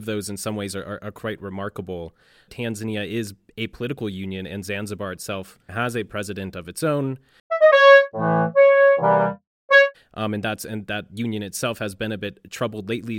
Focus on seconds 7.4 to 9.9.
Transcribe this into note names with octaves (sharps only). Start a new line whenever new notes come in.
E5
D#5
C#5
A2 E3 A3
C#5
E2 C3 E3 G3 A#3
C#5